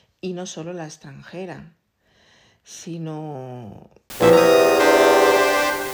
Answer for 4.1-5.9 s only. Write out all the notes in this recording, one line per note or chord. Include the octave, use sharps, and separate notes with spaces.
A#1 E2 C3 F3 E5
A#5 D#6
D4 G4 C5